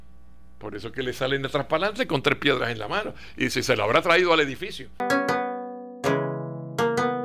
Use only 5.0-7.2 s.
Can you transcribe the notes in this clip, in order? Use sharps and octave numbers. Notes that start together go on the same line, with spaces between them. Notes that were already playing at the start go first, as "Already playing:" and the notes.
Already playing: G3 B3
C#4
B3
C#3 E3 G#3
A#3
B3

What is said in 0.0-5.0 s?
por eso que le salen de traspalante con tres piedras en la mano. Y dice, se la habrá traído al edificio.